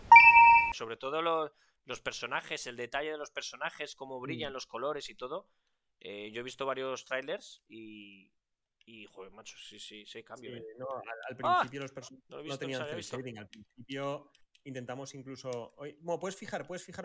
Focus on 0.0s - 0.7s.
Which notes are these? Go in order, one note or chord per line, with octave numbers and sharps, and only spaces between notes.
A#5 D7 E7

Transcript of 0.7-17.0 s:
Sobre todo los, los personajes, el detalle de los personajes, cómo brillan Mm. los colores y todo. Eh, yo he visto varios trailers y. Y, joder, macho, sí, sí, sí, cambio, Sí, ¿eh? no, al, al ¡Ah! principio los personajes No no, tenían cel shading. Al principio intentamos incluso. Bueno, puedes fijar, puedes fijar